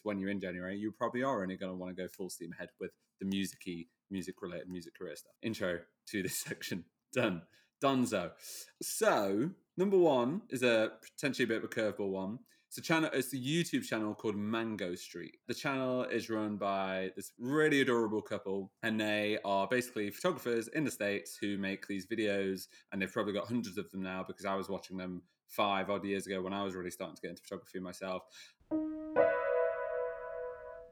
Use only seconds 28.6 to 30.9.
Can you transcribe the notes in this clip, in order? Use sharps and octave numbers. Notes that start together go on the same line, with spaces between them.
D#4
B4 C#5 D#5 E5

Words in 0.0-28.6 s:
when you're in January, you probably are only going to want to go full steam ahead with the musicy, music related music career stuff. Intro to this section. Done. Donzo. So, number one is a potentially a bit of a curveball one. It's a channel. It's a YouTube channel called Mango Street. The channel is run by this really adorable couple, and they are basically photographers in the states who make these videos. And they've probably got hundreds of them now because I was watching them five odd years ago when I was really starting to get into photography myself.